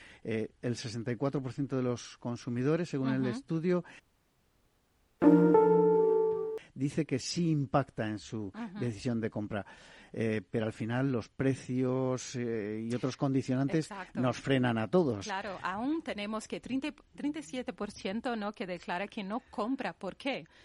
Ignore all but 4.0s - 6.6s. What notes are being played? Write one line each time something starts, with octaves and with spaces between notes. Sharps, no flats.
F3 D4 D#4 A#4
A4
G4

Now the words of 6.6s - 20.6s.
dice que sí impacta en su decisión de compra, eh, pero al final los precios eh, y otros condicionantes nos frenan a todos. Claro, aún tenemos que 30, 37% no que declara que no compra. ¿Por qué?